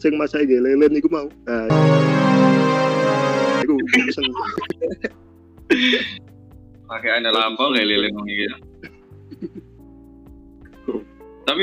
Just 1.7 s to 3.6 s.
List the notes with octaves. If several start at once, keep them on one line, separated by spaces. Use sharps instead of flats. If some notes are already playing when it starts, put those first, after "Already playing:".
Already playing: C3 D#3 G#3 C#5
D#3 G3 C4 C5
C#3 G#3 C#4
A#4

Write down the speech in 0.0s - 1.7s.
sing masak lelen iku mau. Nah,